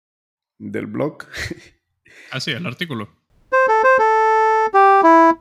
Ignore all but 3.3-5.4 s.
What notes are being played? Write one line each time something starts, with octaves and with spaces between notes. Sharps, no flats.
C5
A4
C5
A4
G4
E4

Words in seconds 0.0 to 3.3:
del blog. Ah, sí, el artículo.